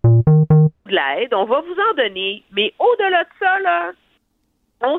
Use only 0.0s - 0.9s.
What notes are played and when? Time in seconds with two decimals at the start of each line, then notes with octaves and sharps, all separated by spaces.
0.04 A#2
0.27 D#3
0.50 D#3